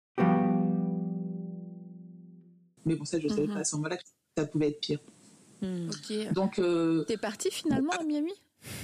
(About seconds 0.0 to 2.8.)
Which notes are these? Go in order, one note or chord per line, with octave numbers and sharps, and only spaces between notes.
F3 G3 B3 F#4 G4